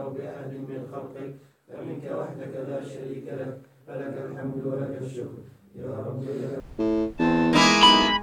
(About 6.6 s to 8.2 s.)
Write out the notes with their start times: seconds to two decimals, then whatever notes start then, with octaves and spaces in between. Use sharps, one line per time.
6.79 A2
7.19 E2 C4 A5
7.53 G#3 A#3 D#4 E4 G#5
7.83 B1 B5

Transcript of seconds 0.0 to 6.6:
أو بأحد من خلقك فمنك وحدك لا شريك لك فلك الحمد ولك الشكر. يا رب لك